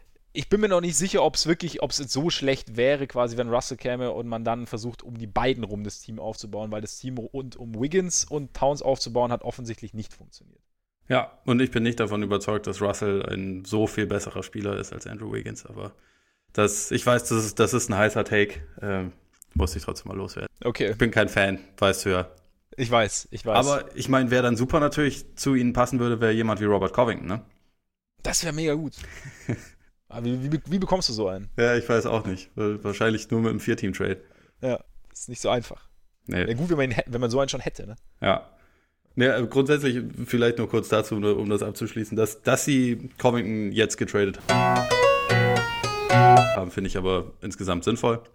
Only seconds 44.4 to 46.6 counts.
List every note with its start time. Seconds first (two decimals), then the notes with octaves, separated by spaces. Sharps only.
44.49 B2 F#3 E5
44.76 D#5
44.91 B4
45.03 C#5
45.29 A#2 F#3 B4
45.56 A#4
45.84 G#4
46.09 B2 F#3 F#4
46.37 E5